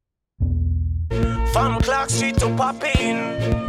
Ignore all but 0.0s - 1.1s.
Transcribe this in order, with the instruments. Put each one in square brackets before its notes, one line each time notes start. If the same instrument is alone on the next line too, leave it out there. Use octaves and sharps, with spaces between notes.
[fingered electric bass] B1 E2 B3